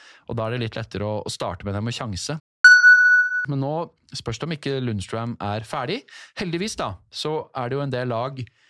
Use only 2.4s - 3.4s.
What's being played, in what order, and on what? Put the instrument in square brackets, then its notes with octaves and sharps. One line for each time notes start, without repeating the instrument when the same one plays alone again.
[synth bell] F#6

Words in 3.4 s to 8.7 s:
Men nå spørs det om ikke Lundstrøm er ferdig. Heldigvis da, så er det jo en del lag